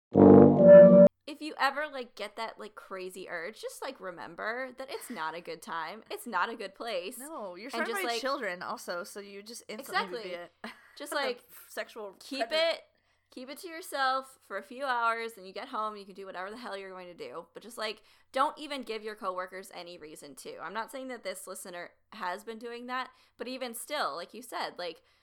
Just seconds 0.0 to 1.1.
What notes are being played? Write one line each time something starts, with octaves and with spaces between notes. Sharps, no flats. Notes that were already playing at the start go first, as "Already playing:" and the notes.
G1 A#2
F3 F#3 A#3 D5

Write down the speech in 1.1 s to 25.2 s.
if you ever like get that like crazy urge, just like remember that it's not a good time. It's not a good place. No, you're surrounded by like- children also, so you just instantly be Exactly. a- Just like sexual keep it keep it to yourself for a few hours and you get home you can do whatever the hell you're going to do but just like don't even give your coworkers any reason to i'm not saying that this listener has been doing that but even still like you said like